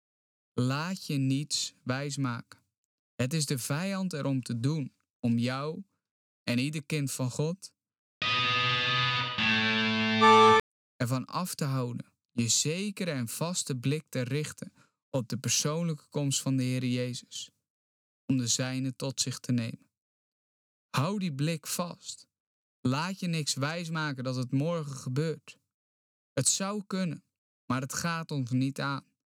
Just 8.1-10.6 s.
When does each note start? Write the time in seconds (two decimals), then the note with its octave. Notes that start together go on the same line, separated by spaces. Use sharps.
8.22 B4 D#5
9.38 A2
10.22 A4 D6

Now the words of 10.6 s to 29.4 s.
ervan af te houden, je zekere en vaste blik te richten op de persoonlijke komst van de Heer Jezus, om de zijne tot zich te nemen. Hou die blik vast. Laat je niks wijsmaken dat het morgen gebeurt. Het zou kunnen, maar het gaat ons niet aan.